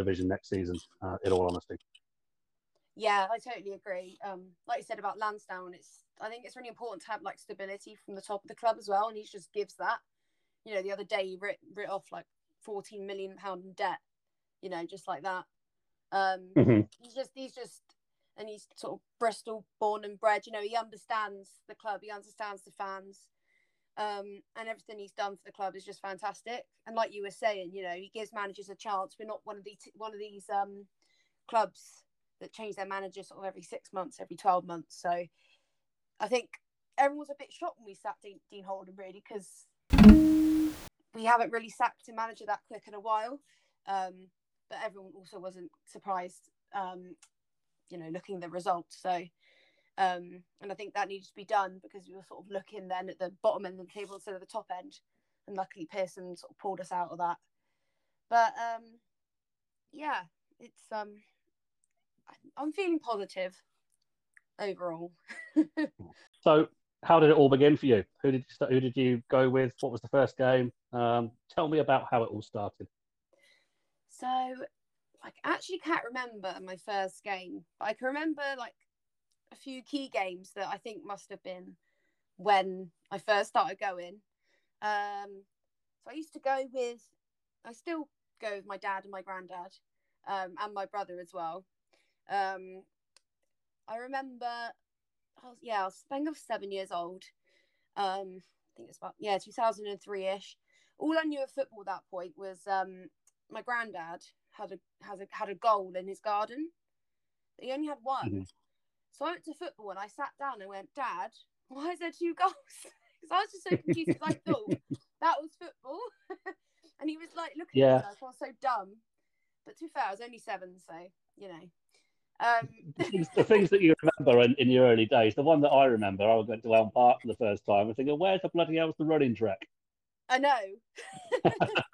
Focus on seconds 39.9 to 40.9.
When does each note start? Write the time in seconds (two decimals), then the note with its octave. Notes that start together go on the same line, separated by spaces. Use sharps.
39.93 C#4
39.98 G3
40.03 G#3
40.09 D#4